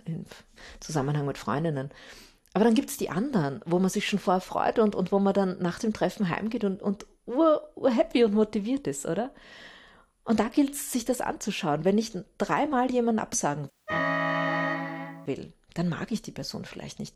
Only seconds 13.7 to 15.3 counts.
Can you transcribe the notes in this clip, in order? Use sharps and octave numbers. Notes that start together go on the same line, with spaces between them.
E3 C#4 D#5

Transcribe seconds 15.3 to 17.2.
will, dann mag ich die Person vielleicht nicht